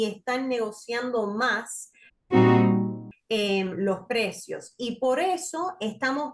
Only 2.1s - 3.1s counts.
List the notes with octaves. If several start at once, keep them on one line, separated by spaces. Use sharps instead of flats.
A#2 G3 C4 D#4 F#4